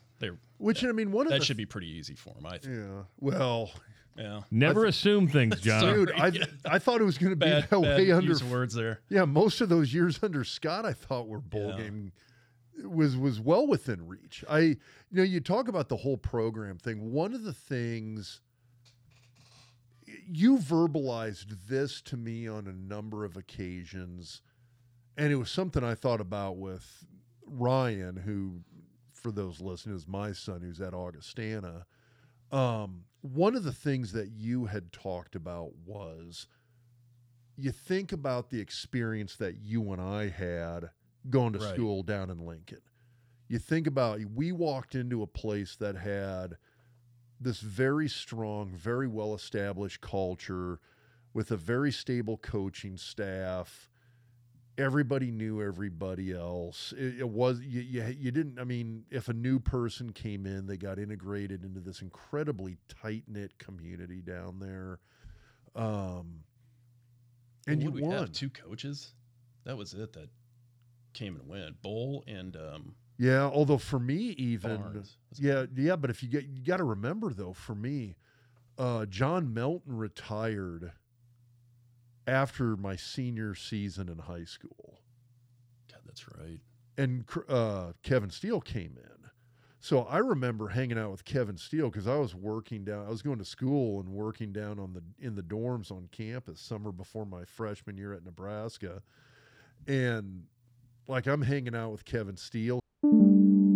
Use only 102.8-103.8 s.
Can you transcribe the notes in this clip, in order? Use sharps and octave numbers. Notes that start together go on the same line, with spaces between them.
D4
A3
G3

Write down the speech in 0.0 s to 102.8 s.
They're, Which I mean, one of that the should be pretty easy for him, I think. yeah. Well, Yeah. Never assume things, John. dude, I I thought it was going to be Bad, that bad way under use of words there. Yeah, most of those years under Scott, I thought were bowl Yeah. game was was well within reach. I you know you talk about the whole program thing. One of the things you verbalized this to me on a number of occasions, and it was something I thought about with Ryan, who, for those listening, is my son who's at Augustana. Um, one of the things that you had talked about was you think about the experience that you and I had going to Right. school down in Lincoln. You think about we walked into a place that had this very strong, very well established culture with a very stable coaching staff. Everybody knew everybody else. It, it was you, you. You didn't. I mean, if a new person came in, they got integrated into this incredibly tight knit community down there. Um, and you What we won. have two coaches. That was it that came and went. Bowl and um, Yeah, although for me, even Barnes. yeah, yeah. But if you get, you got to remember though, for me, uh, John Melton retired after my senior season in high school, God, that's right. and uh, Kevin Steele came in. So I remember hanging out with Kevin Steele because I was working down. I was going to school and working down on the in the dorms on campus summer before my freshman year at Nebraska, and like I'm hanging out with Kevin Steele.